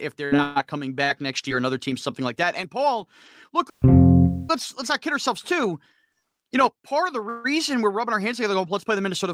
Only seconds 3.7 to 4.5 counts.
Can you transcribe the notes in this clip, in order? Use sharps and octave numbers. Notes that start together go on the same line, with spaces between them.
F2 C3 F3